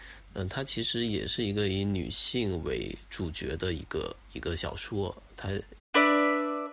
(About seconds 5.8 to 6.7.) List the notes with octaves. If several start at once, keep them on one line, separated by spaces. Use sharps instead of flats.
D4 B4 D5 E5